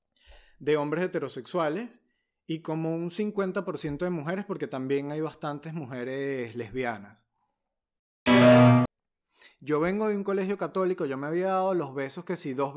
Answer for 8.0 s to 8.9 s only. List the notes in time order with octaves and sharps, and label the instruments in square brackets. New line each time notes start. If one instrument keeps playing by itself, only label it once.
[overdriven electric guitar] B2 [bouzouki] G3 E4
[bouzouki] D#3 A#3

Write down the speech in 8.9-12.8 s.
Yo vengo de un colegio católico, yo me había dado los besos que sí dos